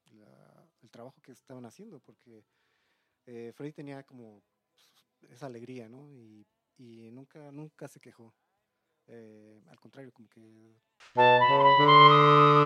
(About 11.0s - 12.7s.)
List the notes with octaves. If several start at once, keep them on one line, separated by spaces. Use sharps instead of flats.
B2 A5
B5
C#3
C6
B5
D3
C6
D#6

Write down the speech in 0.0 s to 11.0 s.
la- el trabajo que estaban haciendo porque eh, Freddy tenía como esa alegría, ¿no? Y, y nunca, nunca se quejó. Eh, al contrario, como que